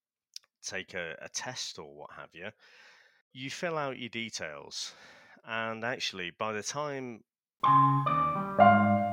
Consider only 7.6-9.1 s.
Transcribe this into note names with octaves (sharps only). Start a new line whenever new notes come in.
C#3 G#5 C6
D#2 D5
G3
G#2 D5 F5 C6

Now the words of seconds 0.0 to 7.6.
take a, a, test or what have you you fill out your details and actually by the time